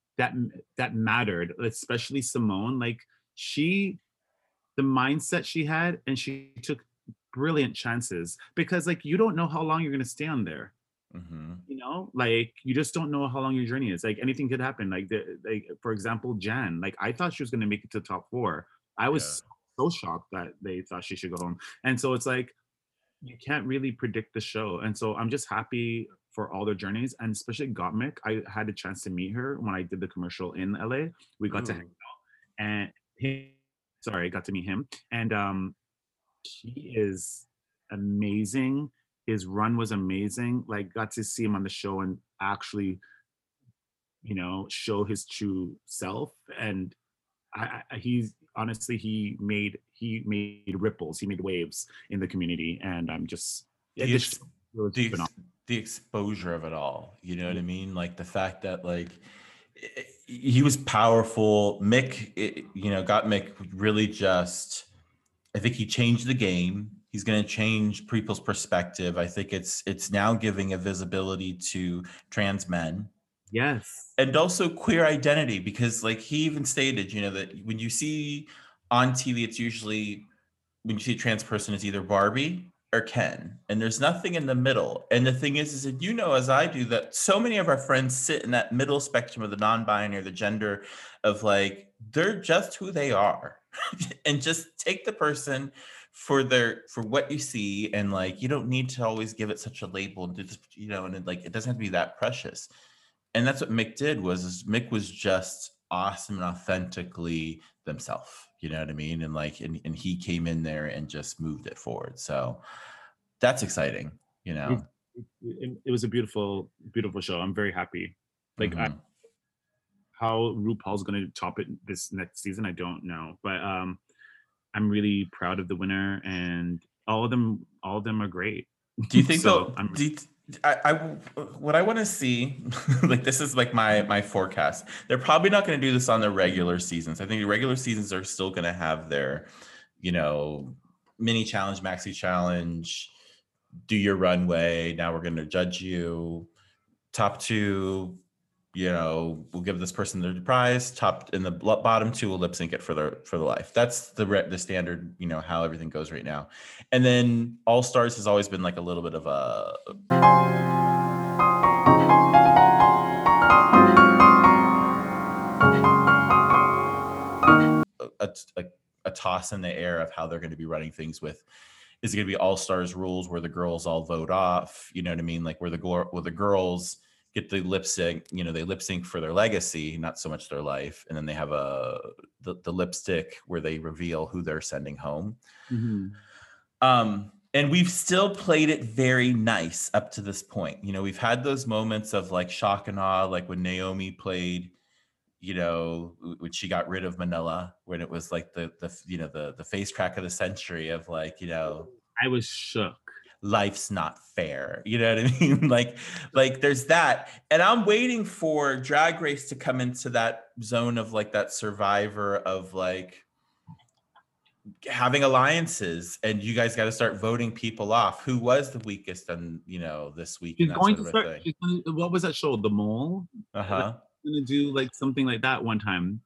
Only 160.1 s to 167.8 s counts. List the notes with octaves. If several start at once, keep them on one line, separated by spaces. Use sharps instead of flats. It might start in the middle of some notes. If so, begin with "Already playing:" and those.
Already playing: C3 F3 C4 F4
G#5 C6
C6 D#6
A#5 C#6
C#3 F3 C4 D#4 A#5 C#6
G#5 C6
F5 G#5
G#5
F#5 A#5
G#5 C6
A#5 C#6
F6
C6 D#6
G#2 F#3 C4 F4 C6 D#6
C#6 F6
C6 D#6
A#5 C#6
F#2 C#3 G#3 C#6 F6
C6 D#6
C#6 F6
C6 D#6
C#6
C6 D#6
D#6
D#3 A#3 D#4 C#6 F6